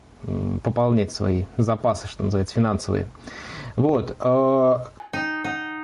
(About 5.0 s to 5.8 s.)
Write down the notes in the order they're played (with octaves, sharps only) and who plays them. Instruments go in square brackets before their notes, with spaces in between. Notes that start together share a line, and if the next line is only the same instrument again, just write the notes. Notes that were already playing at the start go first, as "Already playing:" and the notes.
Already playing: [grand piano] G#5
[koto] D#4 [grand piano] G5
[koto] D#4 [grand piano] F#5